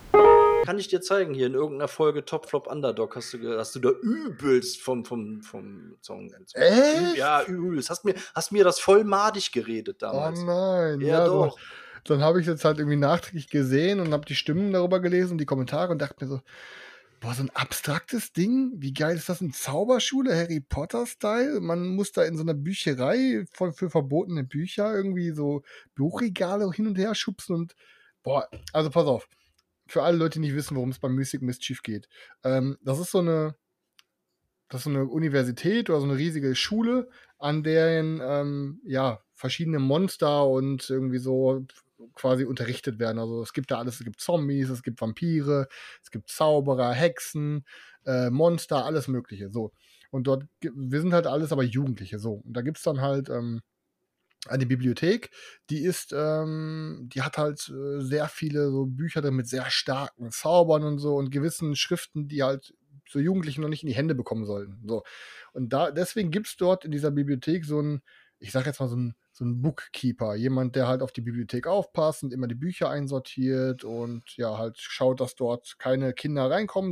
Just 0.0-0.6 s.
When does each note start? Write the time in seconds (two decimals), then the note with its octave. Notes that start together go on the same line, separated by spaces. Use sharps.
0.14 G#4
0.19 D#5
0.24 A#4